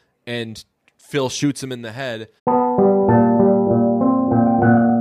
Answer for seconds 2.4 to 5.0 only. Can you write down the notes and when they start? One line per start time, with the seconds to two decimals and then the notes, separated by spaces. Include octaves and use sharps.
2.47 B3 A5
2.78 G3
3.08 A#2 A5
3.39 G3
3.70 A#2
4.01 C4
4.31 A#2 G5
4.47 G5
4.62 A#2 F#5
4.77 F#5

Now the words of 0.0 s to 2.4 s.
and Phil shoots him in the head.